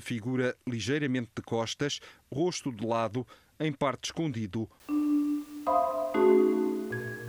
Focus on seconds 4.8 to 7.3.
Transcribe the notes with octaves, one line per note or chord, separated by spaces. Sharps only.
D4
C5 E5 F5 B5 C6 D#6
A3 C#4 D#4 F#4 G#4
A#2 G#6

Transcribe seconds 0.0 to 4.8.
figura ligeiramente de costas, rosto de lado, em parte escondido